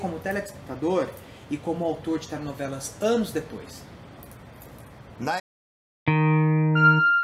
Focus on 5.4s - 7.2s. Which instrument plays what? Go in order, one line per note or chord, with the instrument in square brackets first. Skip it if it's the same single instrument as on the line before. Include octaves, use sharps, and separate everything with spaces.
[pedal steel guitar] D#3
[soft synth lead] F6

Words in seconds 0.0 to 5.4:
como telespectador e como autor de telenovelas anos depois? Na